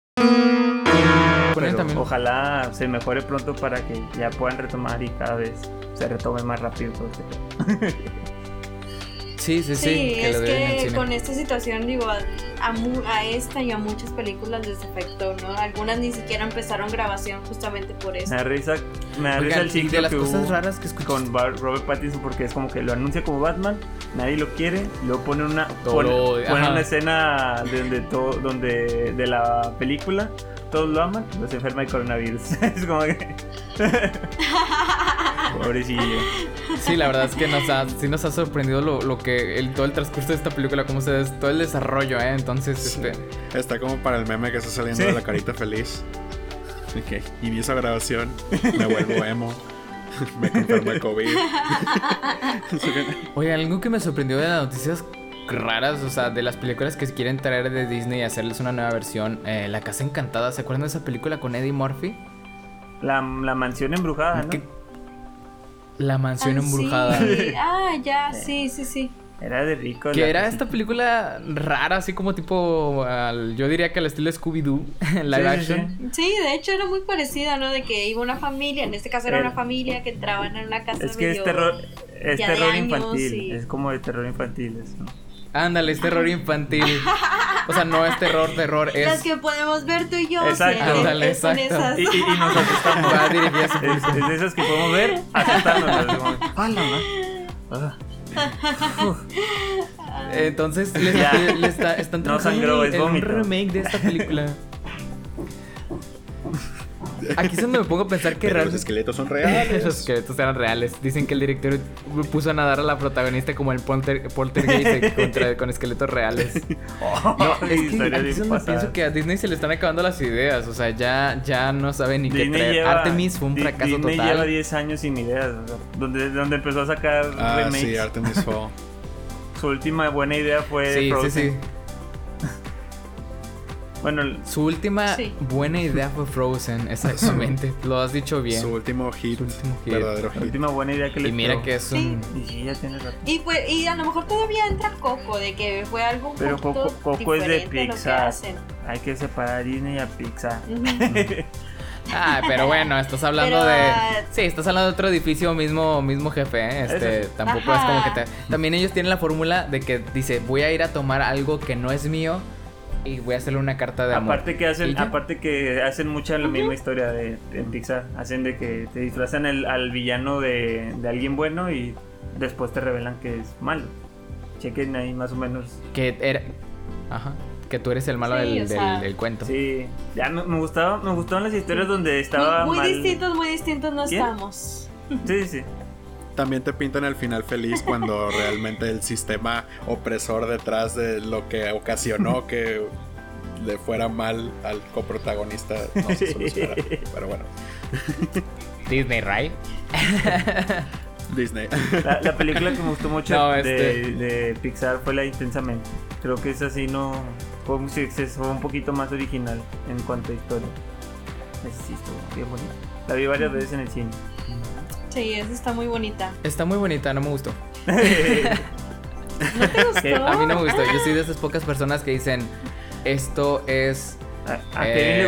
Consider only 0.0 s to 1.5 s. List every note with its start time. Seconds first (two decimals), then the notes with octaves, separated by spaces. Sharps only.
0.17 A#3 B3
0.86 F2 D#3 E3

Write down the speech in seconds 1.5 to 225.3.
pero ojalá se mejore pronto para que ya puedan retomar y cada vez se retome más rápido todo este Sí, sí, sí. Sí, es que con esta situación, digo, a, a, esta y a muchas películas les afectó, ¿no? Algunas ni siquiera empezaron grabación justamente por eso. Me da risa, me da risa el ciclo de las cosas raras que escuché con Robert Pattinson porque es como que lo anuncia como Batman, nadie lo quiere, luego pone una, pone, una escena de, todo, donde de la película todos lo aman, pero se enferma de coronavirus. es como que. Pobrecillo. Sí, la verdad es que nos ha, sí nos ha sorprendido lo, que el, todo el transcurso de esta película, cómo se todo el desarrollo, ¿eh? Entonces, este. Está como para el meme que está saliendo de la carita feliz. Okay. Y vi esa grabación, me vuelvo emo. me confirmo el COVID. Oye, algo que me sorprendió de las noticias raras, o sea, de las películas que quieren traer de Disney y hacerles una nueva versión. Eh, la Casa Encantada, ¿se acuerdan de esa película con Eddie Murphy? La, mansión embrujada, ¿no? La mansión embrujada. Ah, ya, sí, sí, sí. Era de rico. Que era esta película rara, así como tipo, yo diría que al estilo Scooby-Doo, live sí, action. Sí. de hecho era muy parecida, ¿no? De que iba una familia, en este caso era una familia que entraba en una casa Es que es terror, es terror infantil, es como de terror infantil eso. Ándale, es terror infantil. O sea, no es terror, terror, es. Las que podemos ver tú y yo. Exacto. Ándale, exacto. Esas. Y, y, y, nos asustamos. Va es, es, de esas que podemos ver asustándonos. ¡Hala, ah. Entonces, le, le, está, están no sangró, es un remake de esta película. Aquí es donde me pongo a pensar que Los esqueletos son reales. los esqueletos eran reales. Dicen que el director puso a nadar a la protagonista como el polter, poltergeist contra, con esqueletos reales. no, es que aquí es donde pienso que a Disney se le están acabando las ideas. O sea, ya, ya no sabe ni qué traer. Artemis fue un fracaso Disney total. lleva 10 años sin ideas. donde, donde empezó a sacar ah, remakes. Sí, Artemis Fall. Su última buena idea fue sí, Sí, sí. Bueno, su última buena idea fue Frozen, exactamente. Lo has dicho bien. Su último hit, verdadero hit. La última buena idea que le Y mira que es un... Sí. ya tienes razón. Y, pues, y a lo mejor todavía entra Coco, de que fue algo un Pero Coco, Coco es de Pixar. Hay que separar a Disney y a Pixar. Ah, pero bueno, estás hablando de. Sí, estás hablando de otro edificio, mismo, mismo jefe, ¿eh? Este, tampoco es como que te. También ellos tienen la fórmula de que dice, voy a ir a tomar algo que no es mío y voy a hacerle una carta de amor. Aparte que hacen, aparte que hacen mucha la misma historia de, Pixar. Hacen de que te disfrazan el, al villano de, alguien bueno y después te revelan que es malo. Chequen ahí más o menos. Que era. Ajá. Que tú eres el malo del, del, cuento. Sí. Ya me, gustaba, me gustaban las historias donde estaba. Muy, muy distintos, muy distintos no estamos. Sí, sí también te pintan el final feliz cuando realmente el sistema opresor detrás de lo que ocasionó que le fuera mal al coprotagonista no se solucionará. Pero bueno. Disney, right? Disney. La, película que me gustó mucho este de, Pixar fue la Intensamente. Creo que es así, no. Fue, fue un poquito más original en cuanto a historia. Sí, bien La vi varias veces en el cine. Sí, esa está muy bonita. Está muy bonita, no me gustó. ¿No te gustó? A mí no me gustó. Yo soy de esas pocas personas que dicen, esto es... A, a Kevin le